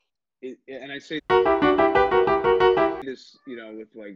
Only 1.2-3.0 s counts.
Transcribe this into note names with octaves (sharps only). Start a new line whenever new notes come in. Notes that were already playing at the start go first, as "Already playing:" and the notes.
F#4 A#4
E4 G4
D4 F#4
E4 G4
G4 B4
F#4 A#4
E4 G4
F#4 A#4
F#4 A#4
E4 G4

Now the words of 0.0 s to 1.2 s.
it, and I say